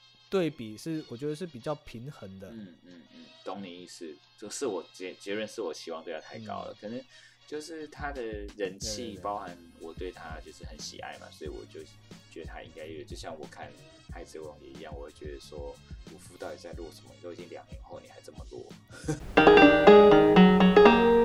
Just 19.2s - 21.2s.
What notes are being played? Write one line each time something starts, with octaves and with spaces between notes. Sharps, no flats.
D#3 G4
G#4
D4 G4
G#3 G#4
D#3
F#3
F#3
G#4
A#3 G4